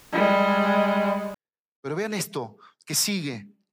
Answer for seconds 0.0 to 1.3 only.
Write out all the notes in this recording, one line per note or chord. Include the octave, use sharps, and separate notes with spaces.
G3 G#3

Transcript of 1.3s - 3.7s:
Pero vean esto que sigue.